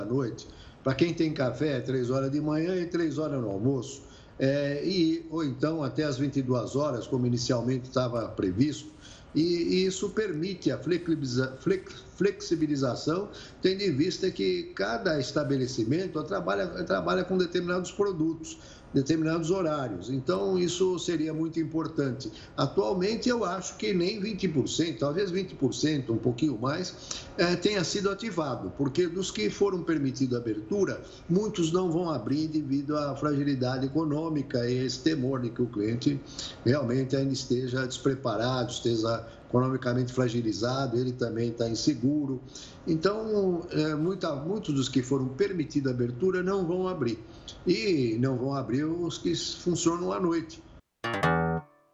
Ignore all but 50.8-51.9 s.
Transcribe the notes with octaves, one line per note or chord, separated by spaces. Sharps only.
A#2
G2
E2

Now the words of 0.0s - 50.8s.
à noite. Para quem tem café, três horas de manhã e três horas no almoço é, e, ou então até as 22 horas, como inicialmente estava previsto. E, e isso permite a flexibilização, tendo em vista que cada estabelecimento trabalha, trabalha com determinados produtos determinados horários. Então, isso seria muito importante. Atualmente, eu acho que nem 20%, talvez 20%, um pouquinho mais, é, tenha sido ativado, porque dos que foram permitidos abertura, muitos não vão abrir devido à fragilidade econômica e esse temor de que o cliente realmente ainda esteja despreparado, esteja economicamente fragilizado, ele também está inseguro. Então, é, muita, muitos dos que foram permitidos abertura não vão abrir. E não vão abrir os que funcionam à noite,